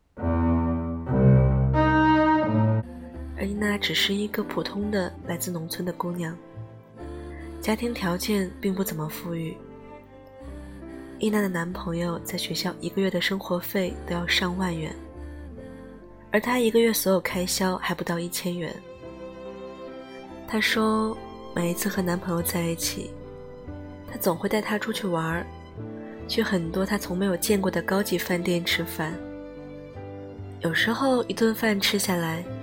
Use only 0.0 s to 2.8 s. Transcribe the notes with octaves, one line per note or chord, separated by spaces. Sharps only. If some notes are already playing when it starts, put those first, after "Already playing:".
E2
C2
D#4
A2